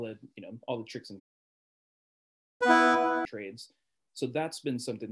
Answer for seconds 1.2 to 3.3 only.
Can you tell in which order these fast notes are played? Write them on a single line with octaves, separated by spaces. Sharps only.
B4 B3 E4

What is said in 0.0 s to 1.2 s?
the, you know, all the tricks and